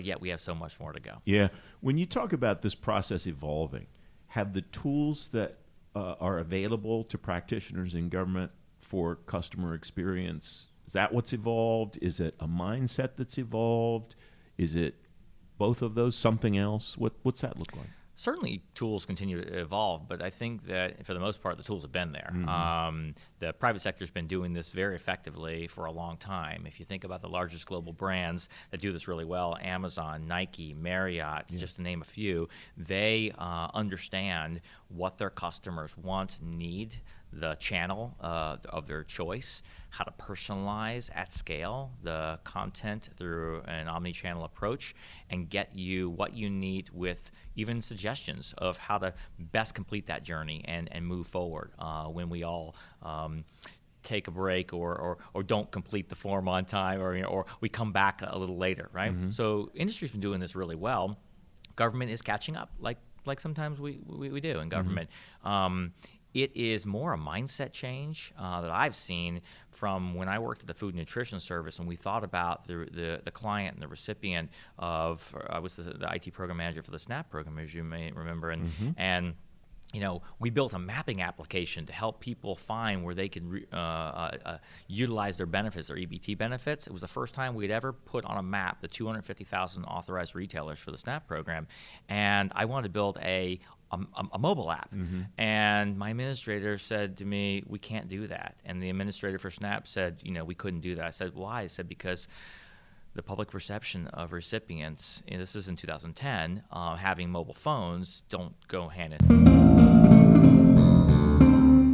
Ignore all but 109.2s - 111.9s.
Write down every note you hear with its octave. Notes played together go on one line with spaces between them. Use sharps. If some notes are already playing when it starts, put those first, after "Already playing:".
Already playing: E1
A#3
A1 C4
A1 A#3
G3
C3 A3
D4
F1 C4
D2
D2
D2 C4